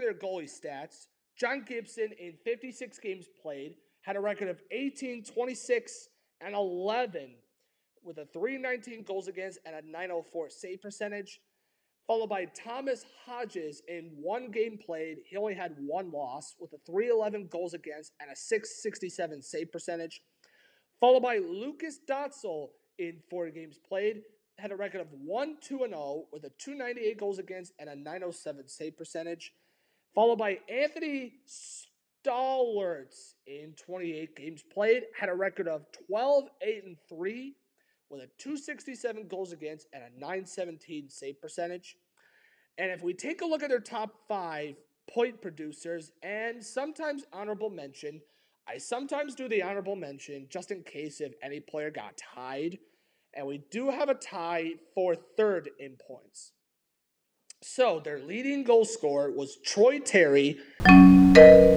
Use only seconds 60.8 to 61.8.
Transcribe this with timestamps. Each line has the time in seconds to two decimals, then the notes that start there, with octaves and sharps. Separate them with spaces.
60.85 F#3 C#4
61.35 A#4 B4 D#5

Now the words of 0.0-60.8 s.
their goalie stats, John Gibson in 56 games played had a record of 18, 26, and 11 with a 319 goals against and a 904 save percentage. followed by Thomas Hodges in one game played. He only had one loss with a 311 goals against and a 667 save percentage. Followed by Lukas Dostal in four games played. Had a record of 1 2 0 with a 298 goals against and a 907 save percentage. Followed by Anthony Stolarz in 28 games played. Had a record of 12 8 and 3 with a 267 goals against and a 917 save percentage. And if we take a look at their top five point producers and sometimes honorable mention, I sometimes do the honorable mention just in case if any player got tied. And we do have a tie for third in points. So their leading goal scorer was Troy Terry